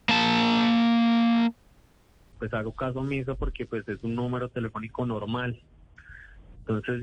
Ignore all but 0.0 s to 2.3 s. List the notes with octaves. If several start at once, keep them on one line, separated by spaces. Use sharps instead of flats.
A#3 A5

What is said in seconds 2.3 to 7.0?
pues hago caso omiso porque pues es un número telefónico normal. Entonces